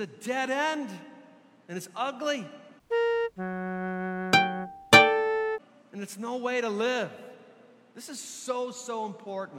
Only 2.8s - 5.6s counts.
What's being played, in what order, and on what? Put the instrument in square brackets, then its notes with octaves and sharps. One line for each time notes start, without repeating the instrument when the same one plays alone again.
[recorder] A#4
F#3
[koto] G5
[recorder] A4 [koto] D5 G5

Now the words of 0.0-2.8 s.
it's a dead end, and it's ugly,